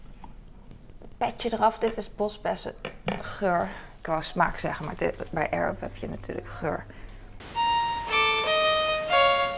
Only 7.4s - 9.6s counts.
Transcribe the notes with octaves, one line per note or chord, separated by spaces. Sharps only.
A#5
A4 D6
D#5
C#5 F5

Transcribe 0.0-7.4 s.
Petje eraf. Dit is bosbessen geur. Ik wou smaak zeggen, maar bij air up heb je natuurlijk geur.